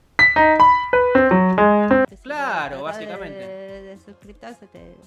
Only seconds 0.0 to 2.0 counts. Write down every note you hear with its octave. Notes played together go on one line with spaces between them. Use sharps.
B6
D#4
B5
B4
C4
F#3
G#3
C4